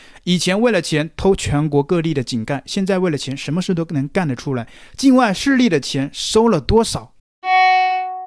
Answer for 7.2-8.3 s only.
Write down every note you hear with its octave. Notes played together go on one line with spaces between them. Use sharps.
F#4